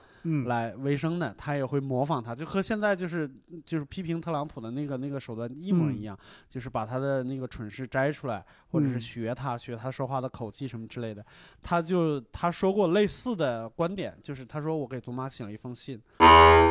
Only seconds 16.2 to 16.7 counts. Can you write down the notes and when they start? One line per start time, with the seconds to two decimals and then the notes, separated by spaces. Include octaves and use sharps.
16.21 E2